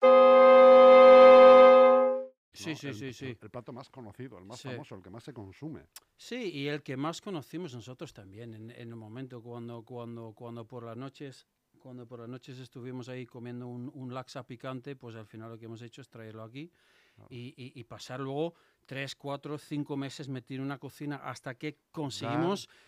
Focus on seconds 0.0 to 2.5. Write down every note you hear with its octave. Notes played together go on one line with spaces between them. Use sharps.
B3 G#4 C5